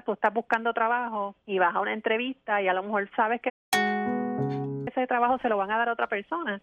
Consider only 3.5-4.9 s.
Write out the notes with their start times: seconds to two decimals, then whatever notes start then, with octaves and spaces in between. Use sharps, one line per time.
3.73 G#3 F#4
4.06 B3
4.38 C#3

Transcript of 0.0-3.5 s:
Tú estás buscando trabajo y vas a una entrevista y a lo mejor sabes que